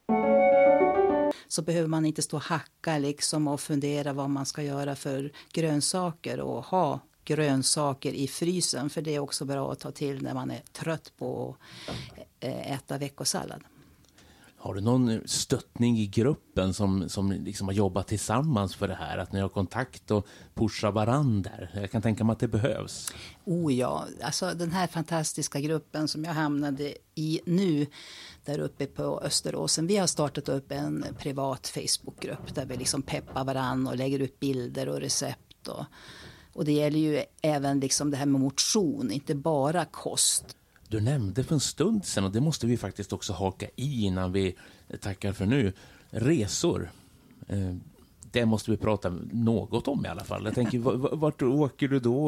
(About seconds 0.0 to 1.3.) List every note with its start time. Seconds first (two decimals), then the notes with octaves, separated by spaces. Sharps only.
0.09 A3 F#5
0.23 C#4
0.37 C#4
0.52 C#4
0.66 D4
0.80 F#4
0.95 G4
1.09 D4